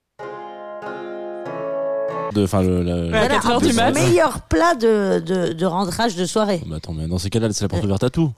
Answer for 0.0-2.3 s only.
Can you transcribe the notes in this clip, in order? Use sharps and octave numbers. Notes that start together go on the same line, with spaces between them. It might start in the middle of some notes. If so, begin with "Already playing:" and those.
G#3 C4 F4
G#3 C4 F4
E3 A3 C#4
E3 A3 C#4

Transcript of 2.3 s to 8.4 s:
de. Enfin, le. le- Ouais, à 4 en heures du plus, mat. meilleur plat de, de, de rentrage de soirée. Bah, attends, mais dans ces cas-là, c'est la porte ouverte à tout.